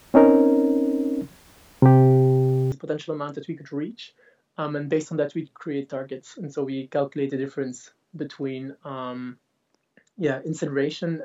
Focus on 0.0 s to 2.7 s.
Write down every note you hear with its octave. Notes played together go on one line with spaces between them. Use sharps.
C4 C#4 D#4 A#4
C3 G4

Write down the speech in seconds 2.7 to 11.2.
the potential amount that we could reach? Um, and based on that, we create targets. And so we calculate the difference between, um, yeah, incineration